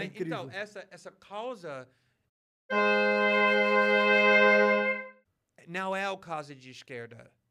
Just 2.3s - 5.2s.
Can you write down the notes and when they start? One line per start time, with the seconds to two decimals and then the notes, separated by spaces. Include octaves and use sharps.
2.71 G#3 C5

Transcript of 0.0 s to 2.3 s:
Mas, incrível. então, essa, essa causa